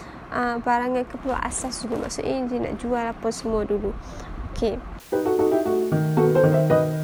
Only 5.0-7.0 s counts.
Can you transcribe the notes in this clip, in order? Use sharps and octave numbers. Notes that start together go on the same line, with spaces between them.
D#4 G4 B4
F#4 A4
D#4 F#4 A4
E4 G4
A3 F#4
D#3
B3 F#4 A4
A4 C5
D#3
C5 E5
D#3 B4 D#5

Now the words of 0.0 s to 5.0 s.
uh, barangan keperluan asas juga. Maksudnya dia nak jual apa semua dulu. Okey.